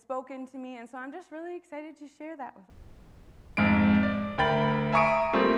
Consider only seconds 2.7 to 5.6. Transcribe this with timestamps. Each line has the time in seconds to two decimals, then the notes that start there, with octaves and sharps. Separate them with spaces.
3.57 F2 G#2 G#3 D7
4.03 D5
4.38 D2 A#4 G5 B5 A6 F#7
4.92 E5 G#5 A#5 C#6 D#6 D7
5.33 G3 A3 A#3 C4 F4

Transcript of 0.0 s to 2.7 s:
spoken to me. And so I'm just really excited to share that with